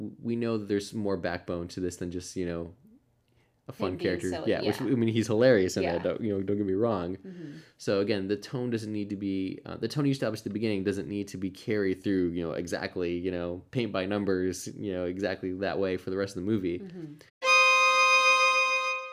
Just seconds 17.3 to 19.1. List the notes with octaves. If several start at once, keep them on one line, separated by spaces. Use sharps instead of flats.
C5 D#6